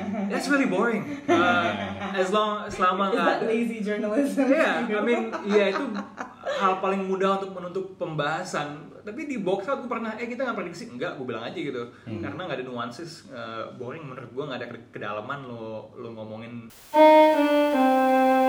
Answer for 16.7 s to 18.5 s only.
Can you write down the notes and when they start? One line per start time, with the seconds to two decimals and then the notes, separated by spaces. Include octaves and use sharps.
16.94 D#4
17.35 D4
17.76 C4